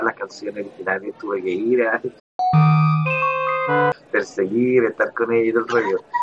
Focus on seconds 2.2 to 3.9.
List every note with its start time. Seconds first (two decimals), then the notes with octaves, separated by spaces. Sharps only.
2.39 F#5
2.53 D#3 D6 D#6
3.06 C5 D#7 E7
3.22 C#6
3.47 D#6 C7
3.68 D3 B4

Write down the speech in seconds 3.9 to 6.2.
perseguir, estar con ella y todo el rollo.